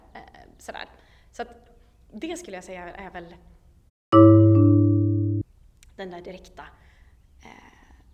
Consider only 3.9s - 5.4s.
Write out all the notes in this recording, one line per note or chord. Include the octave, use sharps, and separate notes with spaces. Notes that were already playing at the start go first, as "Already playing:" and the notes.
G#2 E4 C#5 D6
D4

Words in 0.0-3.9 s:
Eh, sådär. Så att det skulle jag säga är väl